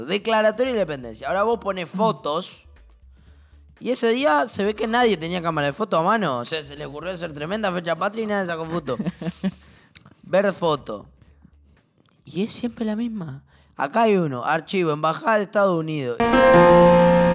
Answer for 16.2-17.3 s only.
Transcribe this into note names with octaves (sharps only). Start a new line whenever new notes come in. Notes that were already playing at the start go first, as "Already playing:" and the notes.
Already playing: A#3
C4
F3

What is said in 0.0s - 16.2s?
Declaratoria de independencia. Ahora vos pones fotos. Y ese día se ve que nadie tenía cámara de foto a mano. O sea, se le ocurrió hacer tremenda fecha patria y nadie sacó foto. Ver foto. Y es siempre la misma. Acá hay uno, archivo, Embajada de Estados Unidos.